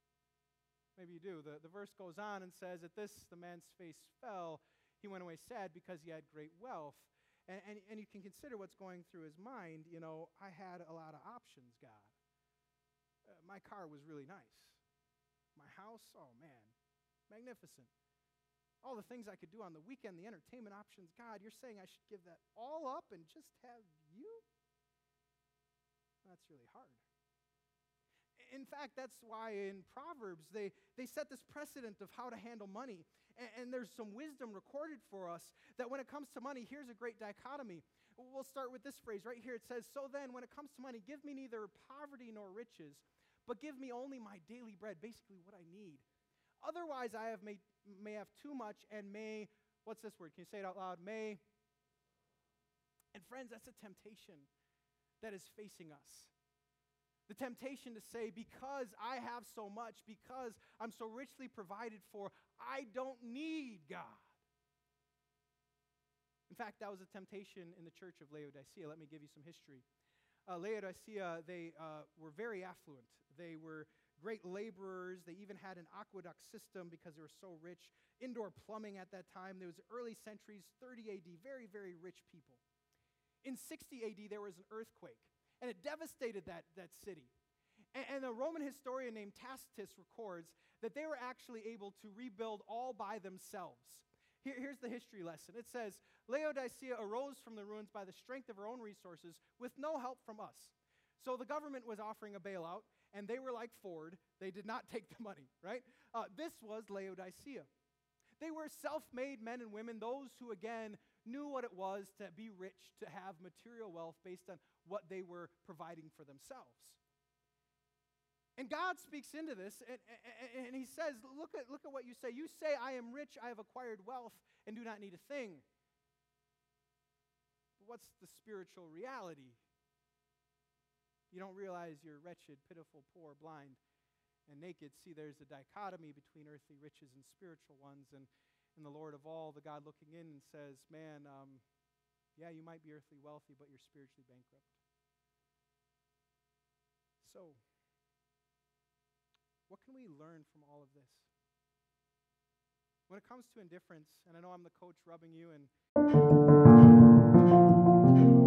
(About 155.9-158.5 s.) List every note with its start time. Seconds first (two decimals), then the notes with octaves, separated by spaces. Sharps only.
155.96 D4
156.14 D3
156.30 D3
156.48 D3
156.65 A#2
156.83 A#2
156.99 A#2
157.17 A#2
157.34 F3
157.51 F4
157.69 F3
157.86 F4
158.04 C3
158.20 A#3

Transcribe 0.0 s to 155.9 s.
Maybe you do. The, the verse goes on and says, At this, the man's face fell. He went away sad because he had great wealth. And, and, and you can consider what's going through his mind. You know, I had a lot of options, God. Uh, my car was really nice. My house, oh man, magnificent. All the things I could do on the weekend, the entertainment options. God, you're saying I should give that all up and just have you? That's really hard. In fact, that's why in Proverbs they, they set this precedent of how to handle money. And, and, there's some wisdom recorded for us that when it comes to money, here's a great dichotomy. We'll start with this phrase right here. It says, So then, when it comes to money, give me neither poverty nor riches, but give me only my daily bread, basically what I need. Otherwise, I have may, may have too much and may, what's this word? Can you say it out loud? May. And friends, that's a temptation that is facing us. The temptation to say, because I have so much, because I'm so richly provided for, I don't need God. In fact, that was a temptation in the church of Laodicea. Let me give you some history. Uh, Laodicea, they uh, were very affluent. They were great laborers. They even had an aqueduct system because they were so rich. Indoor plumbing at that time. There was early centuries, 30 AD, very, very rich people. In 60 AD, there was an earthquake and it devastated that, that city. And, and a Roman historian named Tacitus records that they were actually able to rebuild all by themselves. Here, here's the history lesson it says Laodicea arose from the ruins by the strength of her own resources with no help from us. So the government was offering a bailout, and they were like Ford. They did not take the money, right? Uh, this was Laodicea. They were self made men and women, those who, again, knew what it was to be rich, to have material wealth based on what they were providing for themselves. And God speaks into this, and, and, and, He says, look at, look at what you say. You say, I am rich, I have acquired wealth, and do not need a thing. But what's the spiritual reality? You don't realize you're wretched, pitiful, poor, blind, and naked. See, there's a dichotomy between earthly riches and spiritual ones. And, and the Lord of all, the God looking in, and says, Man, um, yeah, you might be earthly wealthy, but you're spiritually bankrupt. So, what can we learn from all of this? When it comes to indifference, and I know I'm the coach rubbing you and